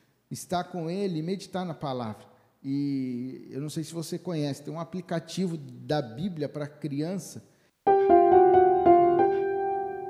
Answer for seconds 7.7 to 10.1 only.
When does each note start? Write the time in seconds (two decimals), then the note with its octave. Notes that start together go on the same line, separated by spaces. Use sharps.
7.87 G4 G5
8.09 F4 F5
8.32 F#4 F#5
8.54 F#4 F#5
8.86 F4 F5
9.19 G4 G5